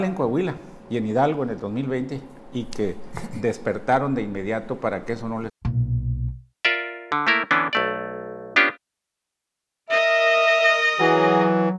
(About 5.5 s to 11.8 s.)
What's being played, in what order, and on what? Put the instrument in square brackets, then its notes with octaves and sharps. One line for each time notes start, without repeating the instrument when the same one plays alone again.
[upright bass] B1 A#2
[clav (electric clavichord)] F4 A#4 D5 E5
D3
A3 A#3 E4 A#4
D3 E3 B3 C#4 D4
B1 A3 D5
B3 C#4 D4 F4 G4
[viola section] A#4 D#5 [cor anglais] E5
[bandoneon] E3 [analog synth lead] F#3 [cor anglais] G#4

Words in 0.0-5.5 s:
en Coahuila y en Hidalgo en el 2020 y que despertaron de inmediato para que eso no le